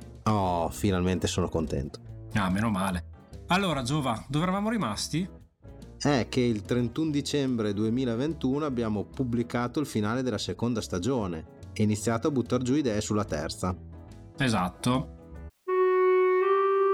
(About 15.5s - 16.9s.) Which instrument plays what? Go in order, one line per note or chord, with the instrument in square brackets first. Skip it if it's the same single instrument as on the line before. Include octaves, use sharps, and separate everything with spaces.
[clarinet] F#4
G4